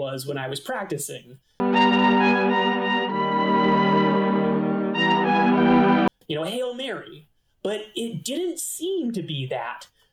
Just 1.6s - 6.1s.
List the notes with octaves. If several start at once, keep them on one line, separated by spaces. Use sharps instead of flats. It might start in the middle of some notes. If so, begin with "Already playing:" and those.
Already playing: G3 B3
A#5
G#5
A#5
A#5
D#3 G3 A#3 C#4 B5
E3 G3 B3 A#5
G#5
G5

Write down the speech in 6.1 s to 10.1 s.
You know, Hail Mary. But it didn't seem to be that.